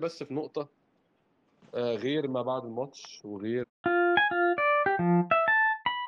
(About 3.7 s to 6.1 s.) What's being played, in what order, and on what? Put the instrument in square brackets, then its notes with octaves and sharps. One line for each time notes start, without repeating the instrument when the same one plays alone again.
[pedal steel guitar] F4
G#5
F4
D5
G4
F3
E5
A5
B5